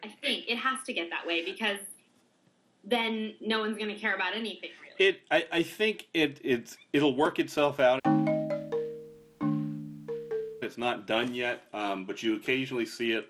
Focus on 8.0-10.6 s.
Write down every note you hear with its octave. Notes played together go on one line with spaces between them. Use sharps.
D#3 A3 C4 D#4 G5
D#5
D5
A#4
D#3 A3 D4
A#4
A4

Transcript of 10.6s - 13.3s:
It's not done yet, um, but you occasionally see it.